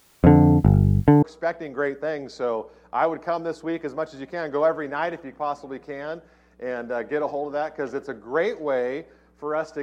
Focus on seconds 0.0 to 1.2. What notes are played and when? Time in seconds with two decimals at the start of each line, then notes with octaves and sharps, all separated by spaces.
0.24 F2 D3
0.65 G1
1.08 D3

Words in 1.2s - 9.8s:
expecting great things. So I would come this week as much as you can. Go every night if you possibly can, and uh, get a hold of that because it's a great way for us to